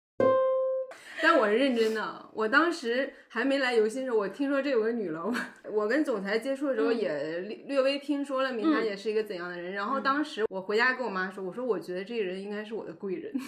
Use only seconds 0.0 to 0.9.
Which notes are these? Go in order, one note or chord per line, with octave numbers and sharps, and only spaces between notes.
C5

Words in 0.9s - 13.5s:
但我是认真的。我当时还没来游戏的时候，我听说这有个女楼，我跟总裁接触的时候也略略微听说了明霞姐是一个怎样的人。然后当时我回家跟我妈说，我说我觉得这个人应该是我的贵人。